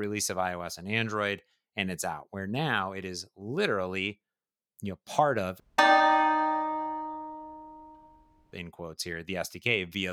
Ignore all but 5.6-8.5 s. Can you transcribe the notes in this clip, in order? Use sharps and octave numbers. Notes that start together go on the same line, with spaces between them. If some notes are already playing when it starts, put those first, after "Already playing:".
D#4 D5 G5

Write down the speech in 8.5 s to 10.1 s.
in quotes here the SDK via